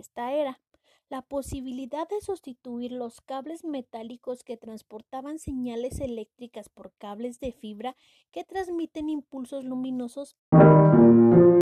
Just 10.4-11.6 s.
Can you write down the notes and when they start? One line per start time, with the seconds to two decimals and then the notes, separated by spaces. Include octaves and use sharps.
10.52 D#3
10.58 G3
10.92 A#2
11.31 F3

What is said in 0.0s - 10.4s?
esta era. La posibilidad de sustituir los cables metálicos que transportaban señales eléctricas por cables de fibra que transmiten impulsos luminosos